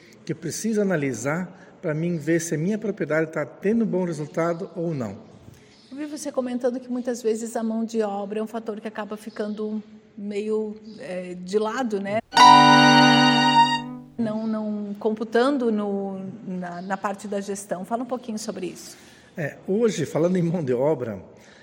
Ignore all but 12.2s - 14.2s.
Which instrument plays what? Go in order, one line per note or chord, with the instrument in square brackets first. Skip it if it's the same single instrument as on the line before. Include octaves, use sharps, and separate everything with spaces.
[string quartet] D3 G5 F#6 [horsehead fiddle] B3 [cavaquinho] F#5 B5 [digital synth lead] A#5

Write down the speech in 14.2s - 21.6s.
Uhum. Não, não computando no, na, na, parte da gestão. Fala um pouquinho sobre isso. É, hoje, falando em mão de obra,